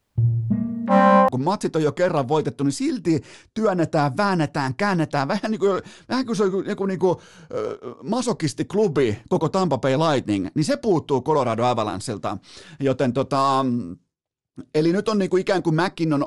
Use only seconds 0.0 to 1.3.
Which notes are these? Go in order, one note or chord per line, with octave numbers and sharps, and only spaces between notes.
A#2
G#3 A#3
G3 C4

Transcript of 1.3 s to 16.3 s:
kun matsit on jo kerran voitettu, niin silti työnnetään, väännetään, käännetään, vähän niin kuin, vähän kuin se on joku niin kuin, masokistiklubi, koko Tampa Bay Lightning, niin se puuttuu Colorado Avalancheilta, joten tota, Eli nyt on niin kuin ikään kuin McKinnon